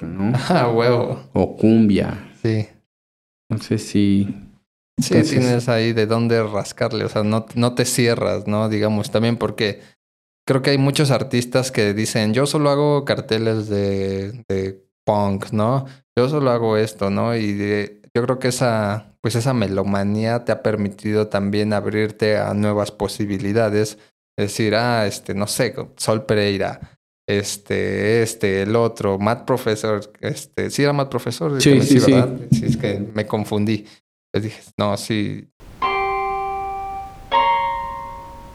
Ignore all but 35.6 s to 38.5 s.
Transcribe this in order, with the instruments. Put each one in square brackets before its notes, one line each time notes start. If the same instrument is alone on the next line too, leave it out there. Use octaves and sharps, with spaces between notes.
[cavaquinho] G4 C6
C#5 A#5 C6